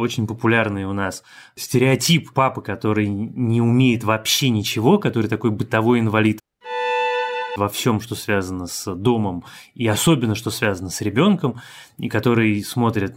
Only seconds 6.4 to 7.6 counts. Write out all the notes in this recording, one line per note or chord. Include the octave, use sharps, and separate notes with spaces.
B4 A5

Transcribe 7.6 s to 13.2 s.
во всем, что связано с домом, и особенно, что связано с ребенком, и который смотрит